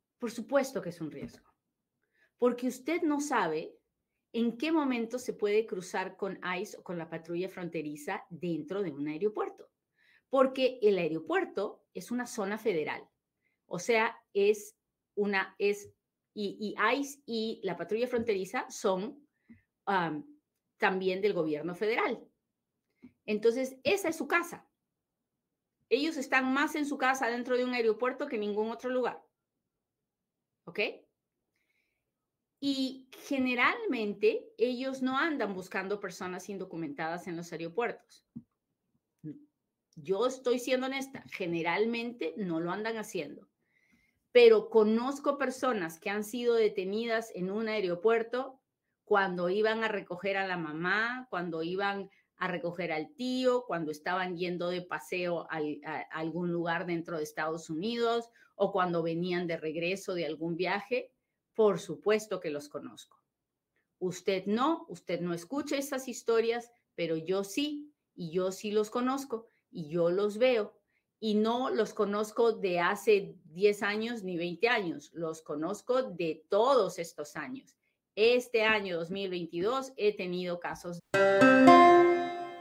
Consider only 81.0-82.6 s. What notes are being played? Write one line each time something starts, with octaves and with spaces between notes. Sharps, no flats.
G3
C4
F4